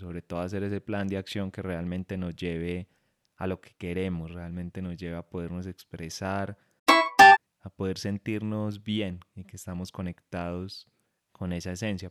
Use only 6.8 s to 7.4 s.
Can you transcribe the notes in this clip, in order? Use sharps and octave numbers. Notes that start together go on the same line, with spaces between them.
E4 C#6
G4 A5